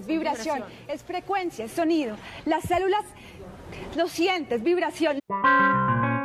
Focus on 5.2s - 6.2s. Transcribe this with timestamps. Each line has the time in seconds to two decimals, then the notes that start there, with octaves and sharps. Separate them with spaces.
5.30 G3
5.44 C#4 C5
5.59 G3
5.73 C2
5.88 A#2
6.03 C#4